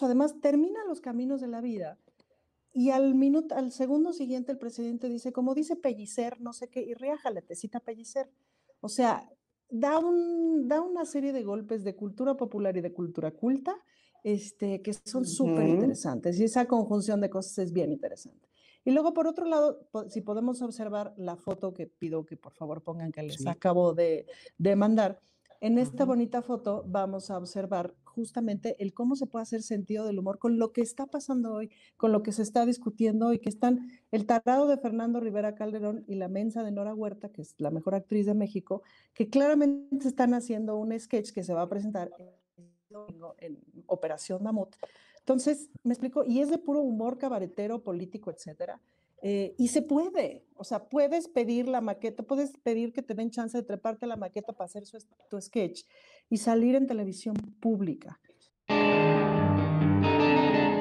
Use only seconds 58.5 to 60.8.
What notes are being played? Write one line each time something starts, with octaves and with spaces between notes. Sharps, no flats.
G#3 D4
D#3
D#2
G2
D#3
G2
D3 D#4
D4
F2
D#4
G#3
D4